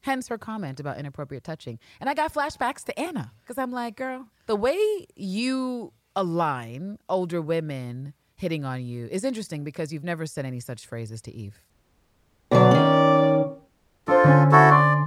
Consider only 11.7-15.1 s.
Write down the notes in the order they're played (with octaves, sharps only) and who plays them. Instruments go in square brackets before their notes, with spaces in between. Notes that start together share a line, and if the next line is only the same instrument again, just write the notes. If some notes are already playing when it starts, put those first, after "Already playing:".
[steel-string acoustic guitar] B2 D3 F#3 [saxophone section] D5
[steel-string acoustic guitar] D#3 C#4
[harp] D4 C5 [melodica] F4 A4
[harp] D3 C#4 G#5
[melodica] E4 F#4 A4
[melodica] D5 [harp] C6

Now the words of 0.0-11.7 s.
Hence her comment about inappropriate touching. And I got flashbacks to Anna because I'm like, girl, the way you align older women hitting on you is interesting because you've never said any such phrases to Eve